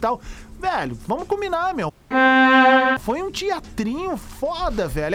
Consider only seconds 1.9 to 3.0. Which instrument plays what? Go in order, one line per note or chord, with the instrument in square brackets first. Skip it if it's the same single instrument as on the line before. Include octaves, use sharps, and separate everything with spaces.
[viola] C4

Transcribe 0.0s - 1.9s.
tal. Velho, vamos combinar, meu.